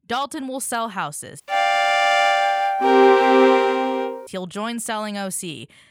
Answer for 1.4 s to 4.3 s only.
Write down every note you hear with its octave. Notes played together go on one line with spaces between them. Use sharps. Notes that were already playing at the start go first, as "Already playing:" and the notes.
D5 F5 G5
C4 G4 A#4 C5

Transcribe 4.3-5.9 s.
He'll join selling OC.